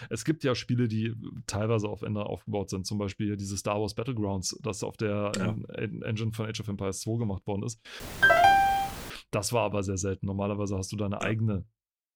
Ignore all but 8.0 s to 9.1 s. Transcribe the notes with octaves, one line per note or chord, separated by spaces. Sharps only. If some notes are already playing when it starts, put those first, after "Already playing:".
G6
E5
F5
G5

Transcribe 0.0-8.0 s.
Es gibt ja Spiele, die teilweise auf Ender aufgebaut sind, zum Beispiel dieses Star Wars Battlegrounds, das auf der Ja. En- En- Engine von Age of Empires 2 gemacht worden ist.